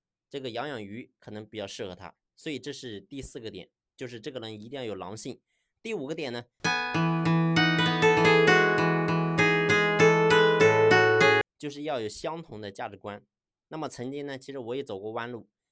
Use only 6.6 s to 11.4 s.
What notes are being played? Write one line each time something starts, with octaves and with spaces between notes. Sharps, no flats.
B3 G#5
E3
E3
D#4 F#5
B4
B3
A4
E3
G#4
G#3 F#4
E3
E3
D#4 G#4
G#3 G#4
E3 A4
G#3 B4
A2 A4
A2 F#4
C#4 G#4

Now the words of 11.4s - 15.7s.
就是要有相同的价值观。那么曾经呢，其实我也走过弯路，